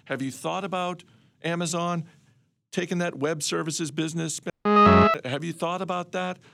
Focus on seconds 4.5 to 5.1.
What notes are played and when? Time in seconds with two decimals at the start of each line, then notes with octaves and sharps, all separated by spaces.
4.65 G#3
4.76 D#5
4.85 F#2 E5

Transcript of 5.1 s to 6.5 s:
Have you thought about that?